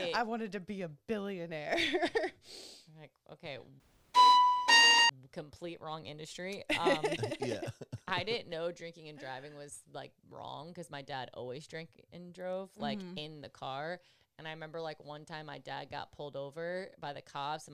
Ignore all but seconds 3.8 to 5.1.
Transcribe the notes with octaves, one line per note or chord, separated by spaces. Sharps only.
B5
A#5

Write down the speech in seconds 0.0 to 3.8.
want, "I wanted to be a billionaire." Like, okay,